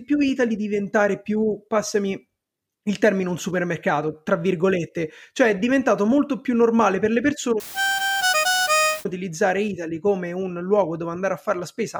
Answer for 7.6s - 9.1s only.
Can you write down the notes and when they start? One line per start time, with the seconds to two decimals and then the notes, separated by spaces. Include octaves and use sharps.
7.76 G5
8.00 G5
8.22 F#5
8.34 D#5
8.45 F#5
8.68 D#5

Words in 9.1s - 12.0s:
utilizzare Italy come un luogo dove andare a fare la spesa